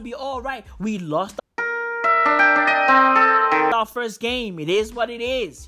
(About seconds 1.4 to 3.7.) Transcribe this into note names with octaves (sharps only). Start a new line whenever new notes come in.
A#4
E5
D4
G5
D4
D#5
C4
A4
D#3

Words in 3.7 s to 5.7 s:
our first game. It is what it is.